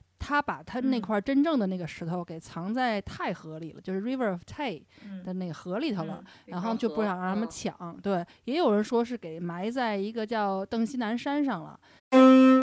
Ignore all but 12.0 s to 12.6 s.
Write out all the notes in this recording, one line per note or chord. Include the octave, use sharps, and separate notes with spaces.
C4